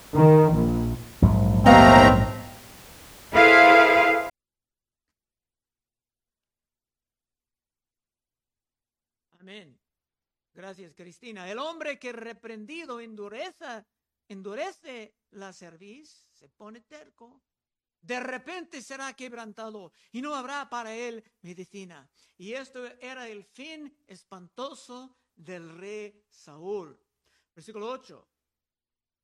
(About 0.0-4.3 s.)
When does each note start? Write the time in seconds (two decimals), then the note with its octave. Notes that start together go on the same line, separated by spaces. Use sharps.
0.15 D#3
0.53 A#1
1.22 A#1 G#2 F#3
1.66 D#2 A3 B3 C4 D#5 F5 A#5
3.34 E4 G#4 A4 B4 C5 F5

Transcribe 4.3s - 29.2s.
Amén. Gracias, Cristina. El hombre que reprendido endureza, endurece la cerviz, se pone terco, de repente será quebrantado y no habrá para él medicina. Y esto era el fin espantoso del rey Saúl. Versículo 8.